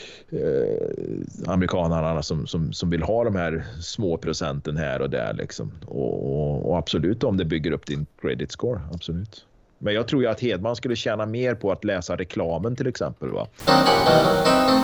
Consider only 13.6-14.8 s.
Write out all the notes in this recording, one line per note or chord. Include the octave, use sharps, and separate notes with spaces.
D#3 F#3 A#3 C4 D4 D#4
F#2 A#2 G4 F#5 G#5 B5
B2 D#3 E3 G3 A#3
F#3
C4 D#4 B4 E5 G5
A3 C4